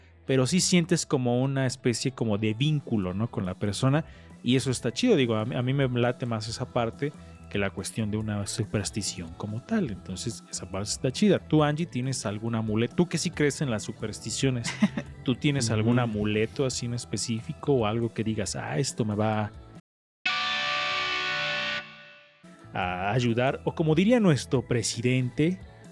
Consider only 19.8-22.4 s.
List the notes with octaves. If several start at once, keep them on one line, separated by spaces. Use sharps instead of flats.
F#4 D5